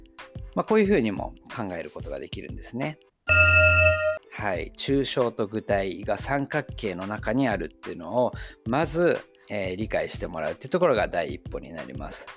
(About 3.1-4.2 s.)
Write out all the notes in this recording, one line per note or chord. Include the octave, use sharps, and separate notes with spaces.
F2 D#5 F6 E7